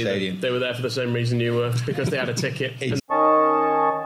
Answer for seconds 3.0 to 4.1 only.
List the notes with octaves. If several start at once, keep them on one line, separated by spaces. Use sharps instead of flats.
D#3 C#4 D#5 A5 C#6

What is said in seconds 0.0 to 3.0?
stadium. They were there for the same reason you were because they had a ticket, and